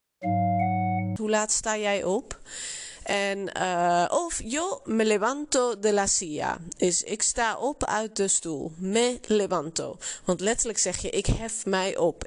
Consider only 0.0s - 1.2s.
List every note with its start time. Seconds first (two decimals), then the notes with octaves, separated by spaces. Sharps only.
0.23 G#2 F#3 F5
0.60 F#5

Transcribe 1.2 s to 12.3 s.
Hoe laat sta jij op? En, uh, of yo me levanto de la silla. Is ik sta op uit de stoel. Me levanto. Want letterlijk zeg je ik hef mij op.